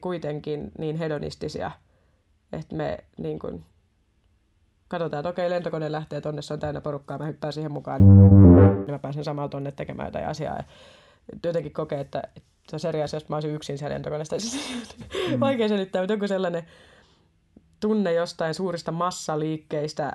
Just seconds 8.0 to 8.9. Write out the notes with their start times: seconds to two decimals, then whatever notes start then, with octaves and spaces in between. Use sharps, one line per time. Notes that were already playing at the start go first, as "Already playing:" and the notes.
Already playing: G2
8.31 G2
8.44 F2
8.58 G2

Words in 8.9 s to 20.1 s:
niin mä pääsen samalla tonne tekemään jotain asiaa. Jotenkin kokee, että se on eri asia, jos mä olisin yksin siellä lentokoneesta. Mm. Vaikea selittää, mutta joku sellainen tunne jostain suurista massaliikkeistä